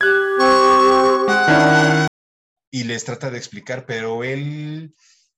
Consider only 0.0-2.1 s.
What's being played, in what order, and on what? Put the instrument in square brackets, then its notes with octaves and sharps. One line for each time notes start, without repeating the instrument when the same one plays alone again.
[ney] G4 [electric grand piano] F#6 G#6
[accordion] C4 [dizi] C#6
[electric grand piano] G#3 [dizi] F#5
[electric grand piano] D#3 C#4 E4 [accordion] D4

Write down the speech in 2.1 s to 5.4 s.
Y les trata de explicar, pero él